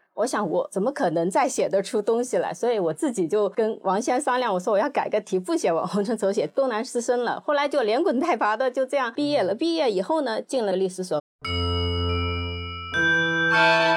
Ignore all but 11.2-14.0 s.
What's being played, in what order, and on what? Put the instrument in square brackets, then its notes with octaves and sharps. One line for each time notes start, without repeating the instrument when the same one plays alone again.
[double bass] F2 [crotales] E6 C#7
[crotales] D7
[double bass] E3 [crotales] G6
[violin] E4 A5 [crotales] C#6 F6 C#7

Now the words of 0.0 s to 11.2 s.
我想我怎么可能再写得出东西来？所以我自己就跟王先商量，我说我要改个题，不写往红尘走写东南师生了。后来就连滚带爬的就这样毕业了。毕业以后呢，进了历史所。